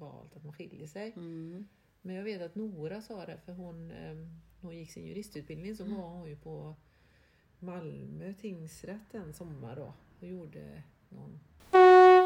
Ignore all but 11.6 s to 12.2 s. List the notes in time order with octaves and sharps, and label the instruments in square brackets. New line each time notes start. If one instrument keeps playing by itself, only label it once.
[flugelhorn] F#4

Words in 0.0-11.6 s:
valt att man skiljer sig. Men jag vet att Nora sa det, för hon, eh, hon gick sin juristutbildning så var hon ju på Malmö tingsrätt en sommar då och gjorde någon